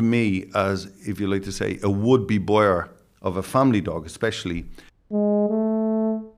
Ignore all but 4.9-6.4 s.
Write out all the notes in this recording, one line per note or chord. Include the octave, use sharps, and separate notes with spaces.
G#3
A3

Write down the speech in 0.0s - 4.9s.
me as, if you like to say, a would be buyer of a family dog, especially,